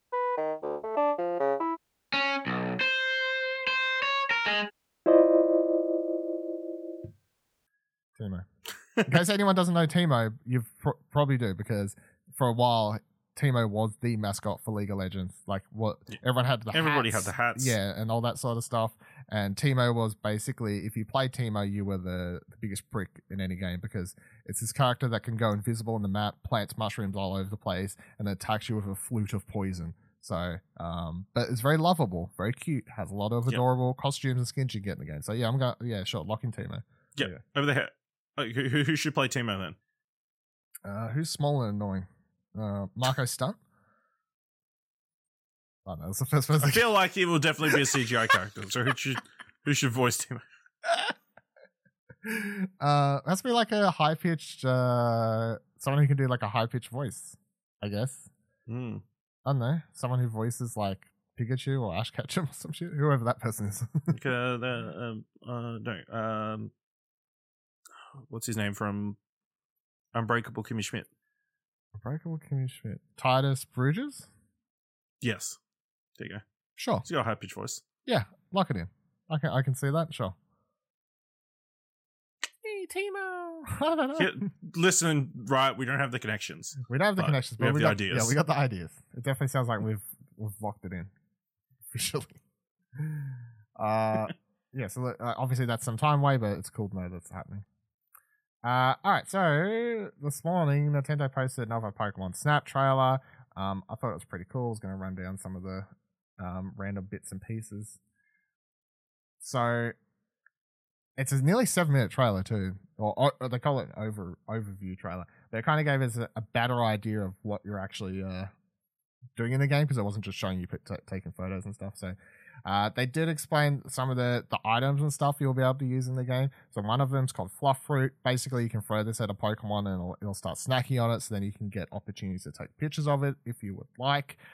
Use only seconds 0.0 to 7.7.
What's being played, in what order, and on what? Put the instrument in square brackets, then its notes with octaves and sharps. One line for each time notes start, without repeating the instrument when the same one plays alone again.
[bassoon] B4
D#3
D2
A3
D4
F3
C#3
E4
[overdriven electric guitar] C#4
B1
C5
C5
C#5
A#4
G#3
[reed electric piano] E4 F4 C5 D5 D#5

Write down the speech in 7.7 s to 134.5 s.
Teemo. In case anyone doesn't know Teemo, you pr- probably do because for a while Teemo was the mascot for League of Legends. Like what Yeah. everyone had the Everybody hats. had the hats. Yeah, and all that sort of stuff. And Teemo was basically, if you played Teemo, you were the, the biggest prick in any game because it's this character that can go invisible on the map, plants mushrooms all over the place, and attacks you with a flute of poison. So, um, but it's very lovable, very cute, has a lot of Yep. adorable costumes and skins you get in the game. So yeah, I'm gonna yeah, sure, lock in Teemo. Yeah. Yeah. Over the Uh, who, who who should play Teemo then? Uh, who's small and annoying? Uh, Marco Stunt? Oh no, that's the first person. I feel like he will definitely be a CGI character. So who should who should voice Teemo? uh, has to be like a high pitched, uh, someone who can do like a high pitched voice, I guess. Hmm. I don't know. Someone who voices like Pikachu or Ash Ketchum or some shit. Whoever that person is. Like, uh, um, uh, no, um, what's his name from Unbreakable Kimmy Schmidt? Unbreakable Kimmy Schmidt. Tituss Burgess? Yes. There you go. Sure. He's got a high pitched voice. Yeah, lock it in. I can I can see that. Sure. Hey Teemo. I don't know. Yeah, listen, right? We don't have the connections. We don't have the But connections, we but have we the got, ideas. Yeah, we got the ideas. It definitely sounds like we've we've locked it in officially. Uh, yeah. So uh, obviously that's some time away, but it's cool to know that's happening. Uh, all right. So this morning, Nintendo posted another Pokemon Snap trailer. Um, I thought it was pretty cool. I was going to run down some of the um, random bits and pieces. So it's a nearly seven minute trailer too, or, or they call it over overview trailer. But it kind of gave us a, a better idea of what you're actually uh, doing in the game because it wasn't just showing you t- taking photos and stuff. So uh, they did explain some of the the items and stuff you'll be able to use in the game. So one of them is called Fluff Fruit. Basically, you can throw this at a Pokemon and it'll, it'll start snacking on it. So then you can get opportunities to take pictures of it if you would like.